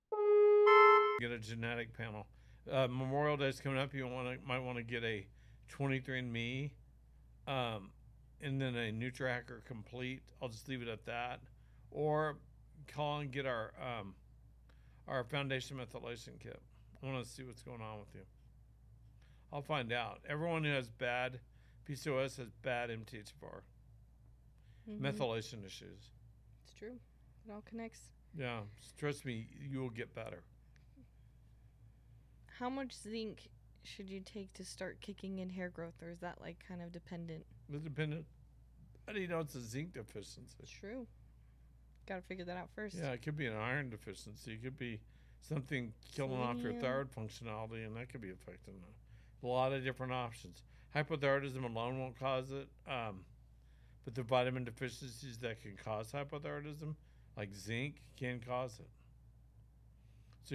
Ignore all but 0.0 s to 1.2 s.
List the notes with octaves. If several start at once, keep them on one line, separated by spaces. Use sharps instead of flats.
G#4
A4 C6